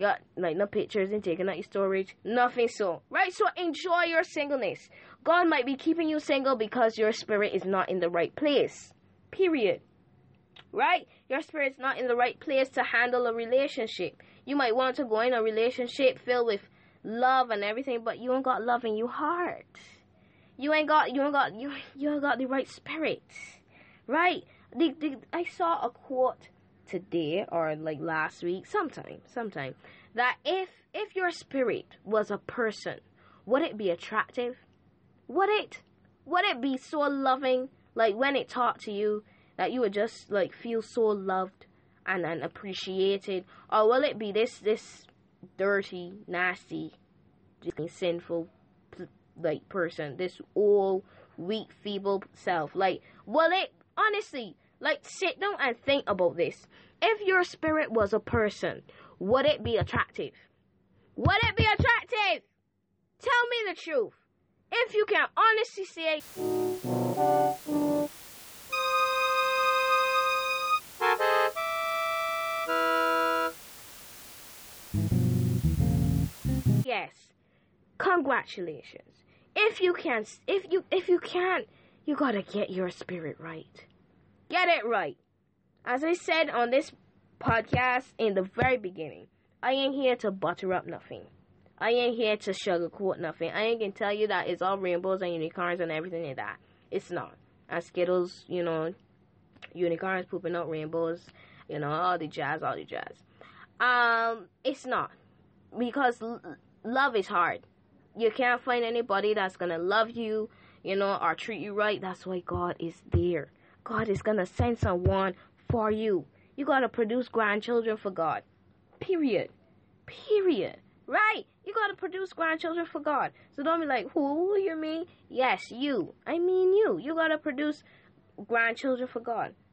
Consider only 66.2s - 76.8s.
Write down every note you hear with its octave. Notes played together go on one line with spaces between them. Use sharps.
A2 D3 D#4 F#4
B2 D3 D#3 F3 F#3
C#3 F3 D4 G4 D5 F#5
G1 D#3 E3 F#3 D4
C5 D#6
F#4 A4 A#4 G#5 A5 C6
G#4 A4 C5 D#5
E5 D6
E4 B4 F6
G#2 E3
G2 B2 F3 F#3
D#2 E3
E1 A1 C#3 A#3
C#2 C4
B2 D#3 G3 G#3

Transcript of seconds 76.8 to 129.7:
yes congratulations. If you can if you if you can't you gotta get your spirit right. Get it right. As i said on this podcast in the very beginning i ain't here to butter up nothing i ain't here to sugarcoat nothing i ain't gonna tell you that it's all rainbows and unicorns and everything like that it's not and skittles you know unicorns pooping out rainbows you know all the jazz all the jazz um it's not because l- love is hard you can't find anybody that's gonna love you, you know, or treat you right. That's why God is there. God is gonna send someone for you. You gotta produce grandchildren for God. Period. Period. Right? You gotta produce grandchildren for God. So don't be like, who you mean? Yes, you. I mean you. You gotta produce grandchildren for God.